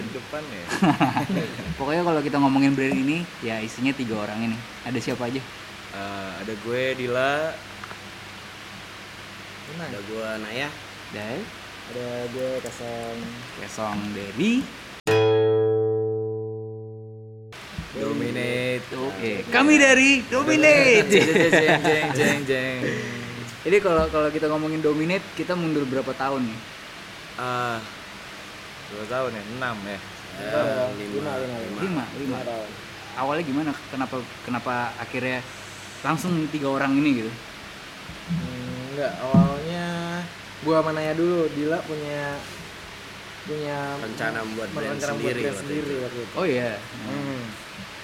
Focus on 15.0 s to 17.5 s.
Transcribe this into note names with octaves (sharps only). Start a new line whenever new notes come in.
A2 G#5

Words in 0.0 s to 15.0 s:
brand. depan ya Pokoknya kalau kita ngomongin brand ini, ya isinya tiga orang ini. Ada siapa aja? Eh, ada gue Dila Ada gua Naya, Dai, ada gue Kasang. Kesong dari.